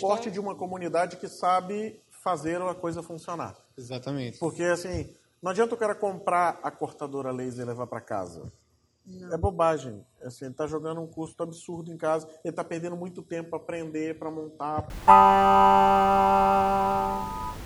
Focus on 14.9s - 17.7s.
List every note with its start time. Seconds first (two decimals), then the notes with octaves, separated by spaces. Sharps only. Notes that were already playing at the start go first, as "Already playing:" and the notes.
15.08 G3 A5 B5 D#6